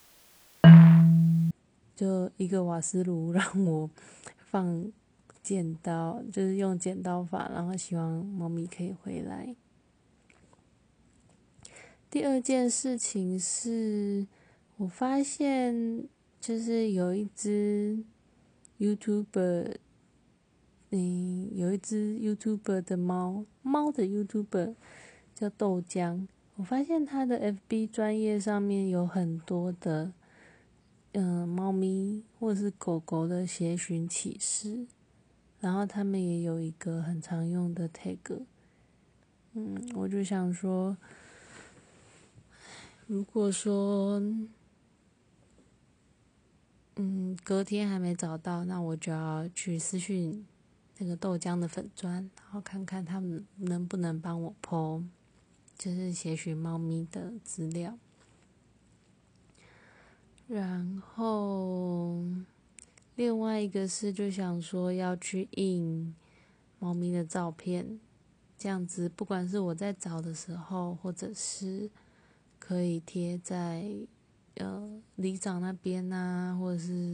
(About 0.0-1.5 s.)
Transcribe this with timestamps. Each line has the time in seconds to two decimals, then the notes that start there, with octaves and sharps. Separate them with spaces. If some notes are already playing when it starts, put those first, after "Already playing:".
0.64 E3